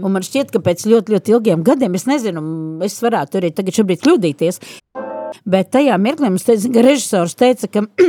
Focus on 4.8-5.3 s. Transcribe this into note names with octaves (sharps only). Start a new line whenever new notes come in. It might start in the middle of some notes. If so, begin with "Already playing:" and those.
A2 A3 C4 C5
D#5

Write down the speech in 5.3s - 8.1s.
bet tajā mirklī mums teica, ka režisors teica, ka